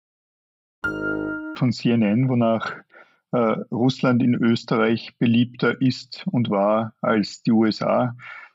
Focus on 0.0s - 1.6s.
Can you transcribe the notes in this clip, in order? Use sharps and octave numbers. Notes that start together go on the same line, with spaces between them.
G#1 D#4 F6